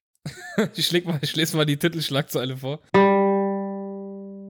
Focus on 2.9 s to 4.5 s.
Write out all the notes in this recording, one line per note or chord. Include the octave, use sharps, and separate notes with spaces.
G3